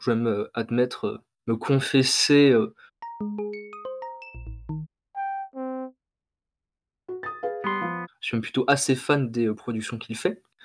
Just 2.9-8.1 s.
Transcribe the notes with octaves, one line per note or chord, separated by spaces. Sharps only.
A#5
G#3
G#4
C#7
D#6
C5
A#5
E7
A#1
A1
D#3
G5
C4
F#4
D#6 A6
G#4 B4 F5
G3 B3 C6
F3 F5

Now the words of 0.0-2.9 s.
J'aime euh, admettre, euh, me confesser, euh,